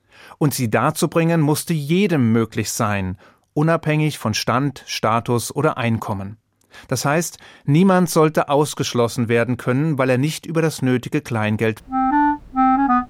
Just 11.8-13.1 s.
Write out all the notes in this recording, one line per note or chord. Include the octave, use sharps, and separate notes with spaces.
C4
D4
C4
C#4
B3